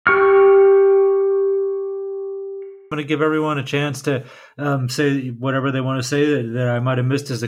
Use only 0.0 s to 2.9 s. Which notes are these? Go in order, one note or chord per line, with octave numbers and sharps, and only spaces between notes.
G4 C#6 F6